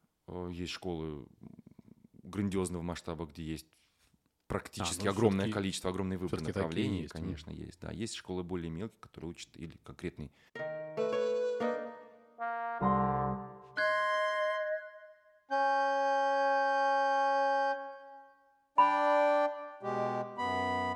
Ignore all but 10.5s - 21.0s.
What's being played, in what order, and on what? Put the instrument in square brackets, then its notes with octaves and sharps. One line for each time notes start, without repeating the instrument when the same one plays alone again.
[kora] D#3 A#4
[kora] A3 [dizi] B4
[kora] C#5
A#3 D4 D#4
[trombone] A#3
[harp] C2 A#5 C6 [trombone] D3
[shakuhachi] D#5 [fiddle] C6 [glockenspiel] F#6 G#6
[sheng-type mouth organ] C#4 G6
[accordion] D4 D5 G5 [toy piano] B5
[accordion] B2 G#3 G4
F#2 B3 B5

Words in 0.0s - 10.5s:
Э, Есть школы грандиозного масштаба, где есть практически А, ну, огромное количество, огромный выбор направлений, есть, конечно, есть. Да, есть школы более мелкие, которые учат или конкретный